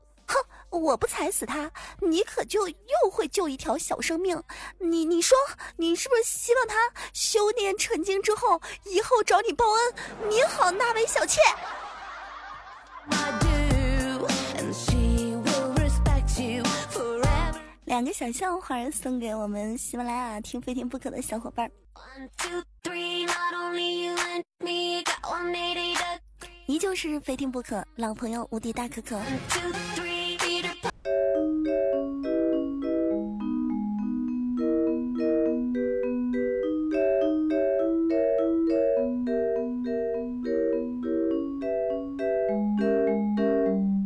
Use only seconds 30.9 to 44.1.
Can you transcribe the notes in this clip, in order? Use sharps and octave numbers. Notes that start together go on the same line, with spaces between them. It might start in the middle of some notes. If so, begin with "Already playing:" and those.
G4 C#5 E5
D#4
G4 C#5 E5
C#4
E4 G4 B4 D#5
C#4
E4 G4 B4 D#5
G#3
B3 D#4
G#3
B3 D#4
B3
E4 A#4 D#5
B3
E4 A#4 D#5
B3
G4 B4
B3
G4 B4
D#4
G4 C#5 E5
D#4
G4 C#5 E5
E4
A#4 C#5 E5
E4
A#4 C#5 E5
B3
G4 A#4 E5
B3
G4 A#4 E5
B3
E4 G4 A#4 C#5
B3
E4 G4 A#4 C#5
C#4
G4 B4 E5
C#4
G4 B4 E5
G#3
C#4 G4 A#4 E5
G#3
C#4 G4 A#4 E5
G3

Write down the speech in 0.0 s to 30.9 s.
：“哼，我不踩死他，你可就又会救一条小生命。你你说，你是不是希望他修炼成精之后，以后找你报恩，你好纳为小妾？”两个小笑话送给我们喜马拉雅听非听不可的小伙伴。依旧是非听不可，老朋友无敌大可可。